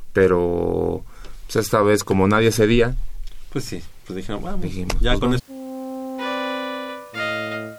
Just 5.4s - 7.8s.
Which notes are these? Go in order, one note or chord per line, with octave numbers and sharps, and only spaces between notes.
C4
B4 D5
A2 D#5 F5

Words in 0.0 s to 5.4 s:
pero pues, esta vez como nadie cedía, Pues sí, pues dijeron, vamos, Dijimos, ya pues con vamos.